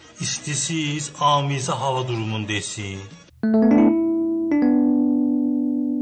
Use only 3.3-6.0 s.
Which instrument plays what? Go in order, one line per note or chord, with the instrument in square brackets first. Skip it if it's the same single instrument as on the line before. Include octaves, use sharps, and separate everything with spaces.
[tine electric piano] A3
A3
B3
D4
E4
D4
B3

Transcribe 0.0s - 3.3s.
İstisiz amizə hava durumunu desin.